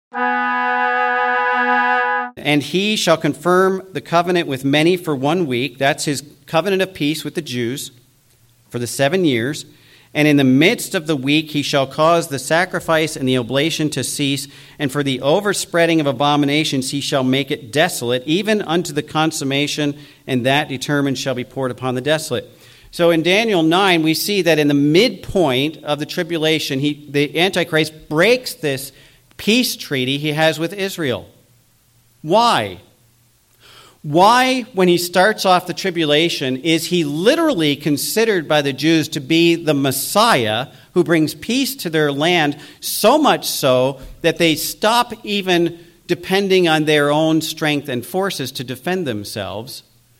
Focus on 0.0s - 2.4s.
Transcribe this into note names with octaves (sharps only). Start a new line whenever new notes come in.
B3 G#5